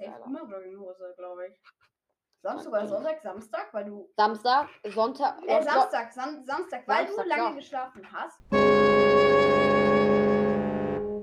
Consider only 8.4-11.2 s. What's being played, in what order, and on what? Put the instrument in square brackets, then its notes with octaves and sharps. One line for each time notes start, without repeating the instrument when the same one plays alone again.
[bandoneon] D2 G2 [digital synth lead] G#3 [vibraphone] C4 G#4 [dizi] C#5